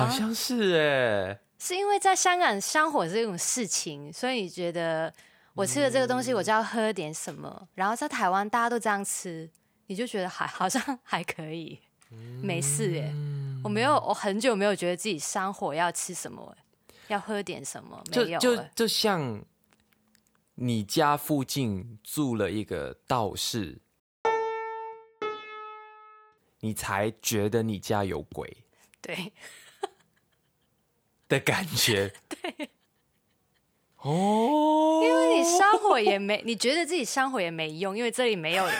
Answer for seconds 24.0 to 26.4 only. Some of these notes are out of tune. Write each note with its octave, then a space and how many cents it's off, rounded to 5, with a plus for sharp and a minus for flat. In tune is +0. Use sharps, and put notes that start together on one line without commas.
A4 +25
A4 -45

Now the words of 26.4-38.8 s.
你才觉得你家有鬼对，的感觉。对。哦，因为你上火也没，你觉得自己上火也没用，因为这里没有